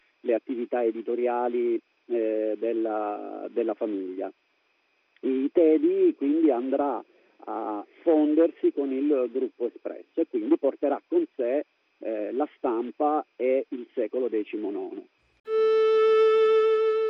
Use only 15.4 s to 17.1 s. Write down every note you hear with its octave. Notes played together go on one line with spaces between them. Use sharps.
A4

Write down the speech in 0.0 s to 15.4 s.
le attività editoriali eh, della, della, famiglia. I TEDI quindi andrà a fondersi con il gruppo Espresso e quindi porterà con sé eh, la stampa e il secolo XIX.